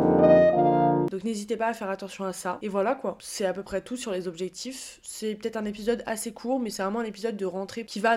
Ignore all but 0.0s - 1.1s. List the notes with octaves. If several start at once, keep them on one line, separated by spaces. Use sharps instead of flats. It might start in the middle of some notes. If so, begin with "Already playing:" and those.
Already playing: F2 D3 G3 A#3 D#4
D#5
D3 F3 A#3 D4 F4 F5